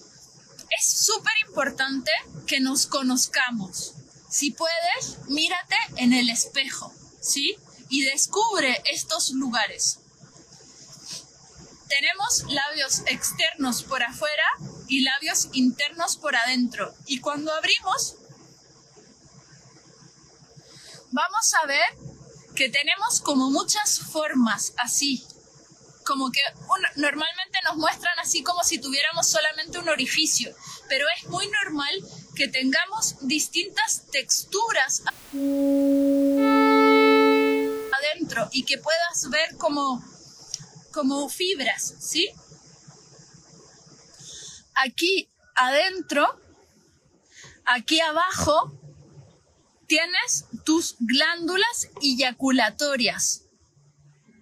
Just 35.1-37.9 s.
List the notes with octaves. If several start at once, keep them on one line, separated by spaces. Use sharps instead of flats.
C#4
A4